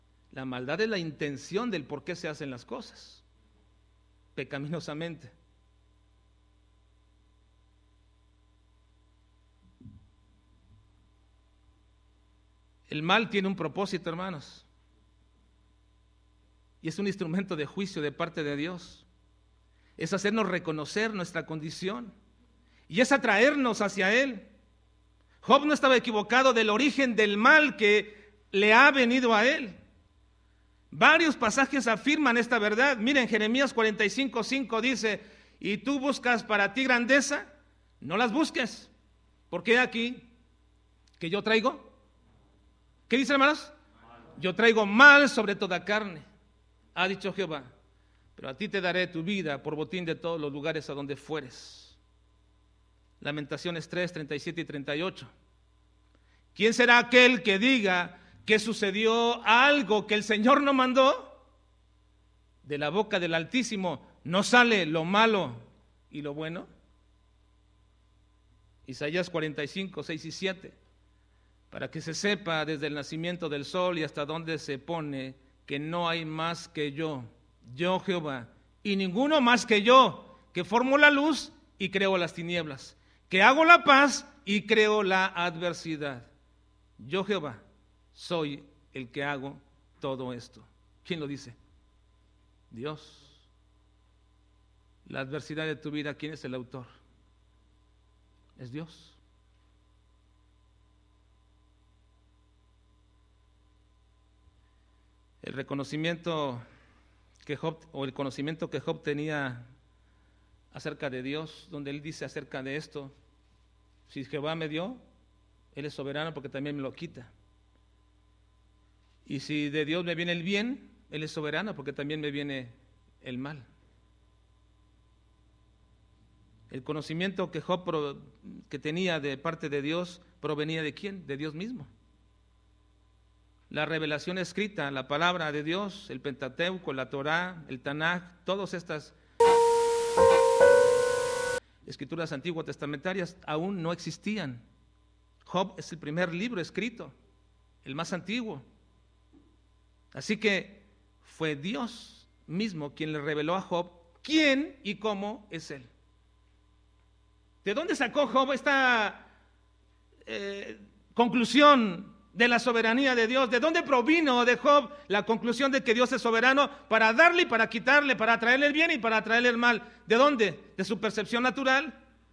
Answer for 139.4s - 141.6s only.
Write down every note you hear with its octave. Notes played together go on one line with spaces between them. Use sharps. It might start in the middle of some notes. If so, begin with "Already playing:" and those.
Already playing: A#4
A#4 C5
B4 C#5